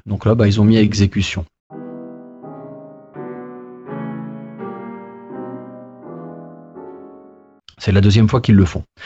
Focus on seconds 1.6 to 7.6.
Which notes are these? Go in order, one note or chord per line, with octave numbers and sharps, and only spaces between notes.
D#3 G3 B3 E4
C3 D#3 G#3 C#4
D3 F#3 B3
C#3 E3 A3 C#4
A#2 G3 A#3
B2 G3 C4 D#4
E3 G#3 B3 D4 F4
G#3 C#4 F#4 A4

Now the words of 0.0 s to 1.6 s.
Donc là, bah, ils ont mis à exécution.